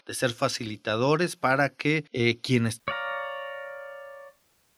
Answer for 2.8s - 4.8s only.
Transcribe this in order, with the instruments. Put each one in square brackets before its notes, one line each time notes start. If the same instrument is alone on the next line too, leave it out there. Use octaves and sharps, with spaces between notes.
[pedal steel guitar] C#5 D5 F5 A#5